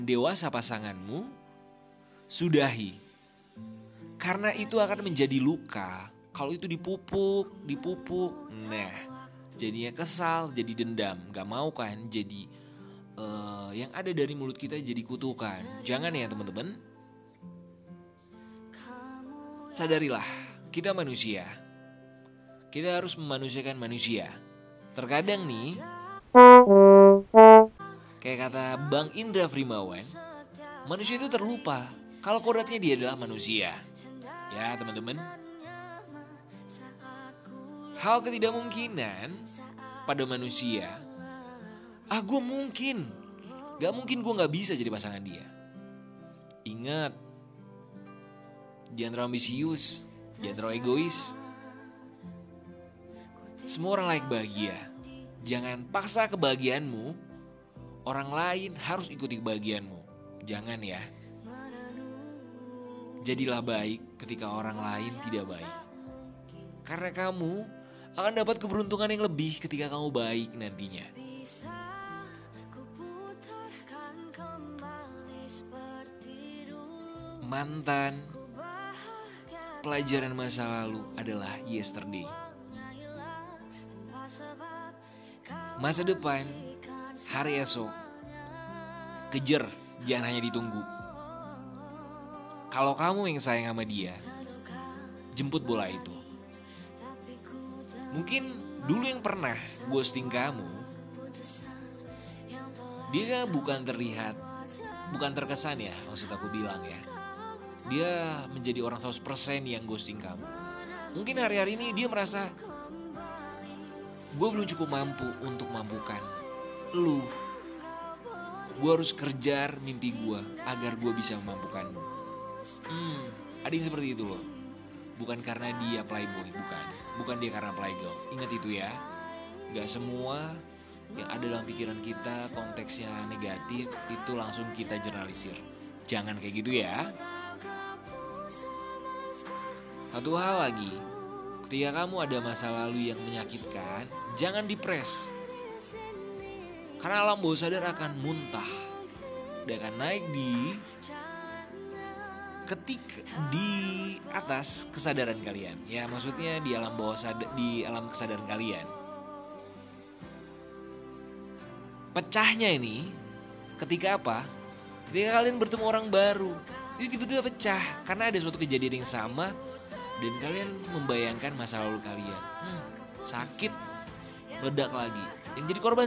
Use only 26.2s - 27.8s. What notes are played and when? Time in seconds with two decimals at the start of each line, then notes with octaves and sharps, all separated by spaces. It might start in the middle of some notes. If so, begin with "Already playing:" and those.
26.36 B3
26.68 G3
27.35 A3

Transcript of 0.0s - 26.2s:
dewasa pasanganmu, sudahi. Karena itu akan menjadi luka kalau itu dipupuk, dipupuk. Nah, jadinya kesal, jadi dendam. Gak mau kan jadi uh, yang ada dari mulut kita jadi kutukan. Jangan ya teman-teman. Sadarilah, kita manusia. Kita harus memanusiakan manusia. Terkadang nih,